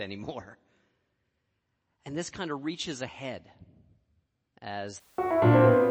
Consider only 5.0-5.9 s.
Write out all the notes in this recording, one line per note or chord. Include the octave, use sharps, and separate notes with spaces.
F#4
E4
A#2 F#3 D4
C4
B3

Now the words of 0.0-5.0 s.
anymore? And this kind of reaches ahead as